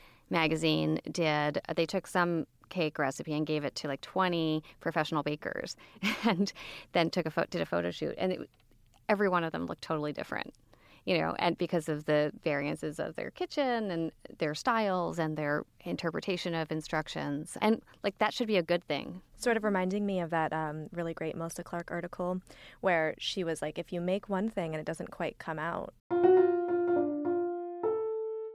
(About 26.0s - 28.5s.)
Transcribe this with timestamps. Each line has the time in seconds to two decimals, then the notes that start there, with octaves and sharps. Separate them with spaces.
26.11 F4
26.23 F#4
26.37 F4
26.68 F4
26.87 F4
26.96 D4
27.25 F4
27.83 A4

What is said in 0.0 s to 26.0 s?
magazine did, they took some cake recipe and gave it to like 20 professional bakers and then took a fo- did a photo shoot and it, every one of them looked totally different you know, and because of the variances of their kitchen and their styles and their interpretation of instructions. And like that should be a good thing. Sort of reminding me of that um, really great Melissa Clark article where she was like, if you make one thing and it doesn't quite come out,